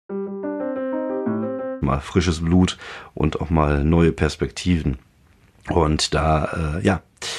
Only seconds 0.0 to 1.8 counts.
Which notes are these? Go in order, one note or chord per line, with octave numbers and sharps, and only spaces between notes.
G3
G3
D4
C4
C4
D#4
G4
A2
C4
C4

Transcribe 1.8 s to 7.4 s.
Mal frisches Blut und auch mal neue Perspektiven. Und da, äh, ja,